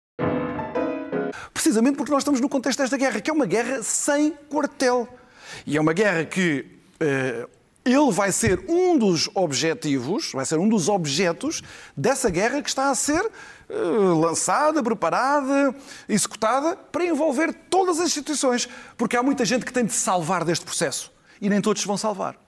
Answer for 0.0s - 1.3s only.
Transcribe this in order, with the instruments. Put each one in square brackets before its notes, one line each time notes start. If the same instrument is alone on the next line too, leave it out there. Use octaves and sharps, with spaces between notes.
[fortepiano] G#1 D2 G#2 B2 E3
D#2 A5
C4 C#4 D#4 E4 B4 C5
F3 G#3 B3 C#4 F#4